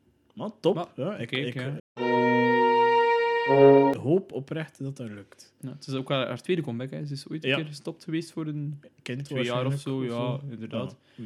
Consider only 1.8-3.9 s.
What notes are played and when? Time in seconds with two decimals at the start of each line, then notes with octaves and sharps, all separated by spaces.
1.98 B2 A#4
3.48 C#3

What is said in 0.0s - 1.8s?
Maar top. Maar, ja, ik, kijk, ik ja.